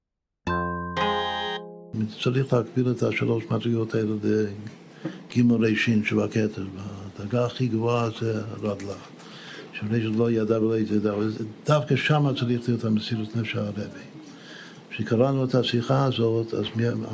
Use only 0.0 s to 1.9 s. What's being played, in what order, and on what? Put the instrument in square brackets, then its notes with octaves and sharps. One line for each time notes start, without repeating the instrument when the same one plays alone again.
[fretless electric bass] F2 [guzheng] A5 [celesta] B5 C6 G6
[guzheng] F3 G#3 [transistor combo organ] G#4 G5 A#5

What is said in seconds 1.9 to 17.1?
צריך להקביל את השלוש מדרגות האלה לג' רישין שבכתר. בדרגה הכי גבוהה זה רדלה. שריש לא ידע ולא ידע, דווקא שם צריך להיות המסירות נפש הרבי. כשקראנו את השיחה הזאת, אז